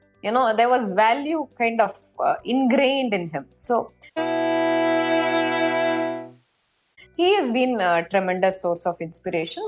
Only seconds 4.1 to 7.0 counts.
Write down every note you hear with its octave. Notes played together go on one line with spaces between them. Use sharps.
B2 E4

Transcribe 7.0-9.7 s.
he has been a tremendous source of inspiration.